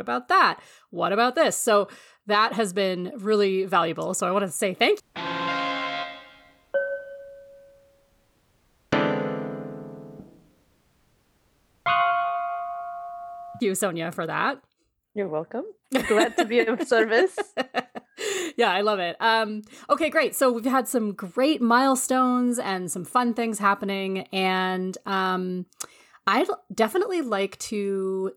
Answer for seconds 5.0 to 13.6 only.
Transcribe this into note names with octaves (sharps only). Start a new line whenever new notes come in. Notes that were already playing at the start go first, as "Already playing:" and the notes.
E3 F3 C#4 C5
D#5 F5
C#5
D3 E3 G#3 B3 C4 D4
F5 C6 C#6 D#6 F6 F#6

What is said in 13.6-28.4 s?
you, Sonia, for that. You're welcome. Glad to be of service. yeah, I love it. Um, okay, great. So we've had some great milestones and some fun things happening, and um, I'd definitely like to